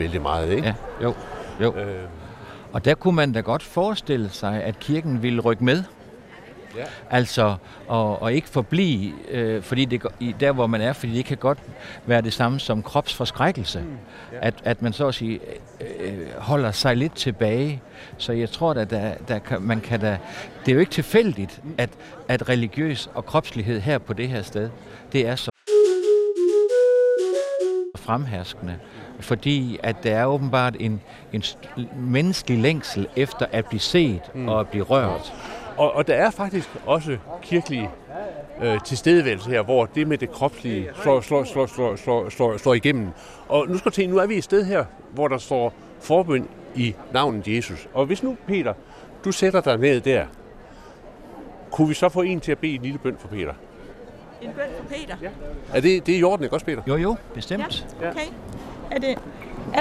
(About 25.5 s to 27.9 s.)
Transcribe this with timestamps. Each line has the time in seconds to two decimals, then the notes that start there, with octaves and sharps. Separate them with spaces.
25.68 G#4
25.84 F#4
26.02 G#4
26.36 F4
26.48 G#4
26.69 B4
27.18 F#4
27.34 C#5
27.60 F#4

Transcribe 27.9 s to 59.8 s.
fremherskende. Fordi at der er åbenbart en, en menneskelig længsel efter at blive set mm. og at blive rørt. Og, og der er faktisk også kirkelige øh, tilstedeværelse her, hvor det med det kropslige slår, slår, slår, slår, slår, slår, slår igennem. Og nu skal du se, nu er vi et sted her, hvor der står forbøn i navnet Jesus. Og hvis nu, Peter, du sætter dig ned der, kunne vi så få en til at bede en lille bøn for Peter? En bøn for Peter? Ja. Er det, det er i orden, ikke også, Peter? Jo, jo, bestemt. Ja, okay. Er, det, er